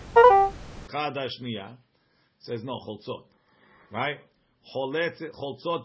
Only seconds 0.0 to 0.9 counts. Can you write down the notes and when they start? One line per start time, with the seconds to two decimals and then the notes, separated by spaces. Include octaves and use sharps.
0.16 A#4
0.23 B4
0.30 G4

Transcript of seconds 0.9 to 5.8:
chada shniya. Says no, cholzot. Right? Choletzet- Cholzot